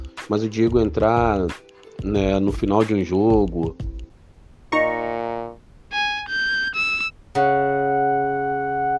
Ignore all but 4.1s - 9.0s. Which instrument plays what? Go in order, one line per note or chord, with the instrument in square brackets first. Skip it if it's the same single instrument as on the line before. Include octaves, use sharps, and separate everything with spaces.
[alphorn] A#2 [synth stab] D#4 A#5 C#6
[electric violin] G#5
G6
E6
[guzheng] C#3 [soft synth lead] F#5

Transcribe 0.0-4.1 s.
Mas o Diego entrar né, no final de um jogo,